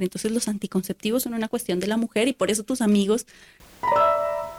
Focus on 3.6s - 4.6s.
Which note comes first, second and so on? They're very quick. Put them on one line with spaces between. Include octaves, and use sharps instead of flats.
B5 A#5 D5 E6 E5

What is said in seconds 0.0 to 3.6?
Entonces los anticonceptivos son una cuestión de la mujer y por eso tus amigos